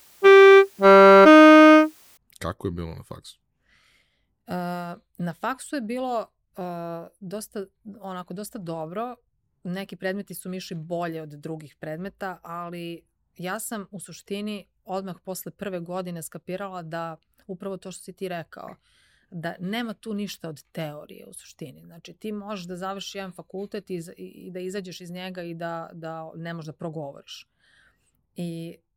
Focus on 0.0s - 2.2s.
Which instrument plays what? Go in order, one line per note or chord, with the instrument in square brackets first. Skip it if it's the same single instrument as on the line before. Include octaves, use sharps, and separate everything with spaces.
[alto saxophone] G4
G3
D#4